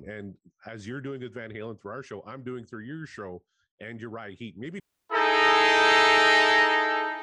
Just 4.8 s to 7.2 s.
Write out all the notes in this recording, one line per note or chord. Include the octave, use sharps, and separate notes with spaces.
D#4 E4 G#4 A4 A#5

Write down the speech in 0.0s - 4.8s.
And as you're doing with Van Halen through our show, I'm doing through your show and Uriah Heep. Maybe